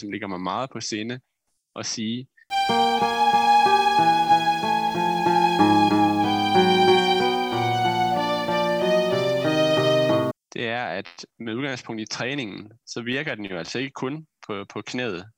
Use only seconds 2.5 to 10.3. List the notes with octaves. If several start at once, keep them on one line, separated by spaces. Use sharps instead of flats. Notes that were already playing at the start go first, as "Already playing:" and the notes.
Already playing: G5
A#3
A#3 G#5
A#3
G4
E3
E3 G#5
A3
F3 G#5
F3
G#2
G#2
B3 G5
F#3
F#3
B3
A#2 F#5
F3
D4 D5
F3 D5
F#3 D#5
C3 D5
D#3 D#5
C3
A2